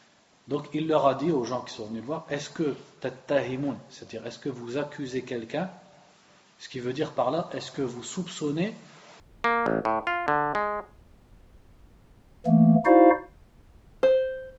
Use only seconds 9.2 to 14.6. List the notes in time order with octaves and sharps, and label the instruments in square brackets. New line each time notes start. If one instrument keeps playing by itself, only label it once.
[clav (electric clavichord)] A#3
A1
A2
F4
D3
G#3
[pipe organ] E3 A3 A#3
D#4 E4 F#4 C5 D5 F5
[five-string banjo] C5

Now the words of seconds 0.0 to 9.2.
Donc il leur a dit aux gens qui sont venus le voir, est-ce que tattahimun, c'est-à-dire est-ce que vous accusez quelqu'un, ce qui veut dire par là, est-ce que vous soupçonnez